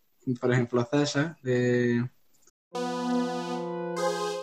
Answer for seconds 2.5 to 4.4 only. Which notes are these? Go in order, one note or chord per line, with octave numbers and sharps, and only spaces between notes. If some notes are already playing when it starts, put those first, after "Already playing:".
F3 B3 B4
G#4 C5